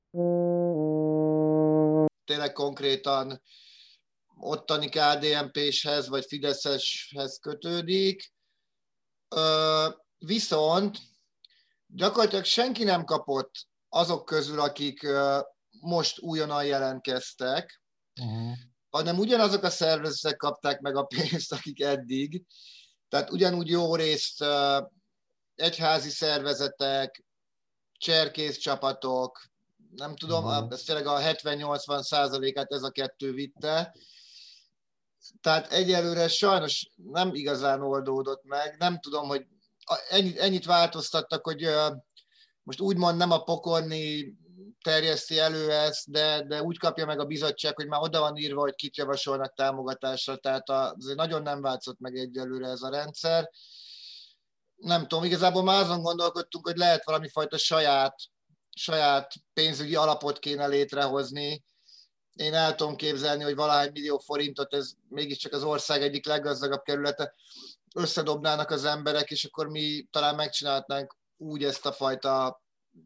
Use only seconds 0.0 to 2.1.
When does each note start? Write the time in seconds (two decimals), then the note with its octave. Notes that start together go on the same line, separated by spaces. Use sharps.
0.16 F3
0.74 D#3